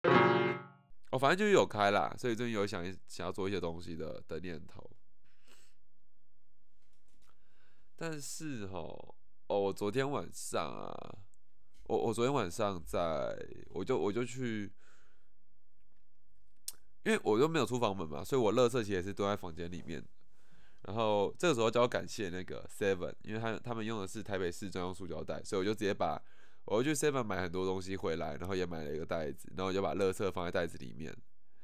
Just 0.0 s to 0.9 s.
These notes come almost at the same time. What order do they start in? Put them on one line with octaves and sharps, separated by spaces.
F3 C#3 F#3 A#2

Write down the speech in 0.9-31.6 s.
我反正就是有开啦，所以最近有想想要做一些东西的的念头。但是哈，哦，我昨天晚上啊，我我昨天晚上在，我就我就去，因为我又没有出房门嘛，所以我乐色其实也是都在房间里面。然后这个时候就要感谢那个 Seven，因为他他们用的是台北市专用塑胶袋，所以我就直接把。我去 Seven 买很多东西回来，然后也买了一个袋子，然后就把垃圾放在袋子里面，